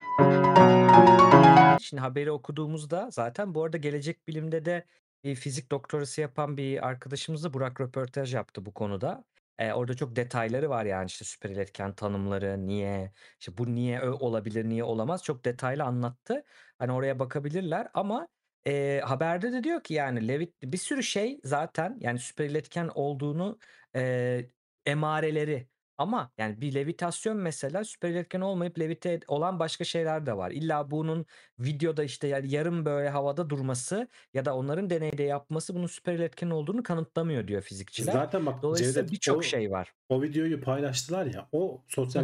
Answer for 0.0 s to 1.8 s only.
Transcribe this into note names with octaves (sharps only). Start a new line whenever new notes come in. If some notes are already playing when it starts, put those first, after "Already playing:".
Already playing: B5
C#3 F#3
B5
B2 F#3 A#5
A#5
A#2 F#3 G#5
A#5
C#6
C#3 E3 B5
G#5
F#5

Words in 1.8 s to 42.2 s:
şimdi haberi okuduğumuzda zaten bu arada gelecek bilimde de bir fizik doktorası yapan bir arkadaşımızla Burak röportaj yaptı bu konuda. Ee, orada çok detayları var yani işte süper iletken tanımları, niye, işte bu niye olabilir, niye olamaz çok detaylı anlattı. Hani oraya bakabilirler ama e, haberde de diyor ki yani Levit bir sürü şey zaten yani süper iletken olduğunu e, emareleri ama yani bir levitasyon mesela süper iletken olmayıp levite olan başka şeyler de var. İlla bunun videoda işte yani yarım böyle havada durması ya da onların deneyde yapması bunun süper iletken olduğunu kanıtlamıyor diyor fizikçiler. Zaten bak Dolayısıyla birçok şey var. o videoyu paylaştılar ya o sosyal